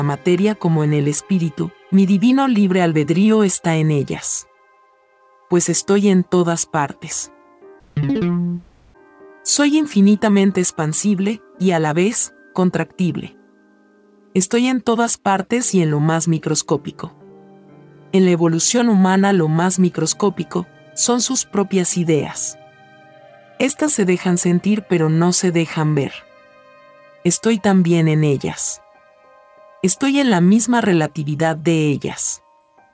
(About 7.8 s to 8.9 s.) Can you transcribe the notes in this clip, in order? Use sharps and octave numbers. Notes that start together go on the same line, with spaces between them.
D3
C#3
C#4
A3
F3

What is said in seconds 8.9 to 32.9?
Soy infinitamente expansible y a la vez contractible. Estoy en todas partes y en lo más microscópico. En la evolución humana lo más microscópico son sus propias ideas. Estas se dejan sentir pero no se dejan ver. Estoy también en ellas. Estoy en la misma relatividad de ellas